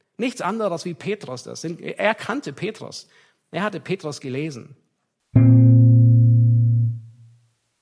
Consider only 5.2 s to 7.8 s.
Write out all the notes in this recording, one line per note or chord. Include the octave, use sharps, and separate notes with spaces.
A#2 C4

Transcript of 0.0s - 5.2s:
Nichts anderes wie Petrus das. Er kannte Petrus. Er hatte Petrus gelesen.